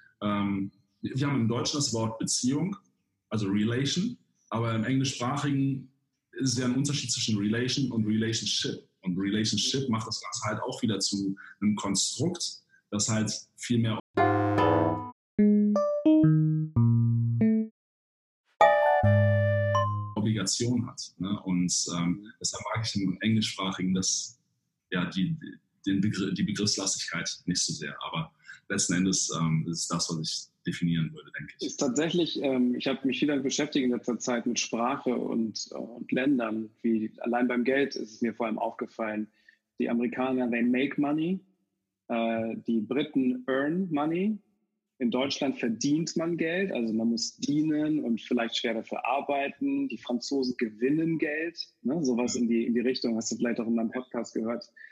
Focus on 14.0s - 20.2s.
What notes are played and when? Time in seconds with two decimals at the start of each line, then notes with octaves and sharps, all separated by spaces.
14.17 G#2 F4 G4 F5 F#5
14.58 E2 B3 A4
15.39 G#3
15.76 D5
16.06 D#4
16.23 D#3
16.76 A#2
17.41 A3
18.61 D5 E5 G#5 D#6
18.82 F#5 A5
19.03 G#2 D5
19.75 C6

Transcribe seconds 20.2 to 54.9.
Obligation hat. Ne? Und ähm, deshalb mag ich im Englischsprachigen das, ja, die, den Begr die Begriffslastigkeit nicht so sehr. Aber letzten Endes ähm, ist das, was ich definieren würde, denke ich. Ist tatsächlich, ähm, ich habe mich viel damit beschäftigt in letzter Zeit mit Sprache und, äh, und Ländern. Wie allein beim Geld ist es mir vor allem aufgefallen. Die Amerikaner, they make money. Äh, die Briten earn money. In Deutschland verdient man Geld, also man muss dienen und vielleicht schwer dafür arbeiten. Die Franzosen gewinnen Geld, ne? sowas in die, in die Richtung, hast du vielleicht auch in meinem Podcast gehört.